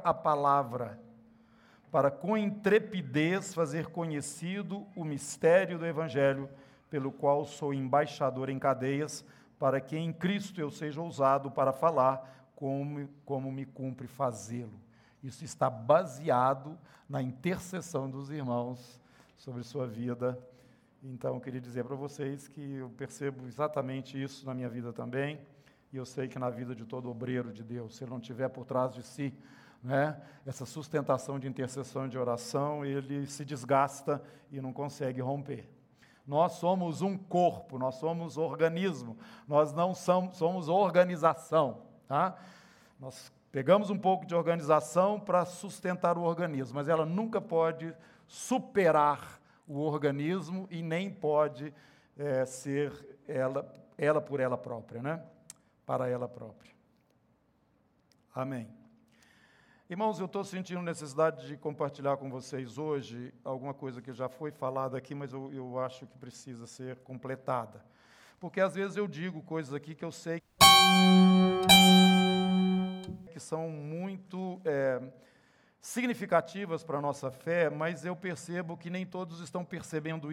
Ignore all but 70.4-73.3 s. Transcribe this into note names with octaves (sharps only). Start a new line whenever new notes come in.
F#3 G5 C#6
G5